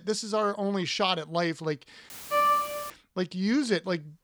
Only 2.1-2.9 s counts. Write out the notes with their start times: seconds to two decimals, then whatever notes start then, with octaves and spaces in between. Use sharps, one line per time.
2.31 D5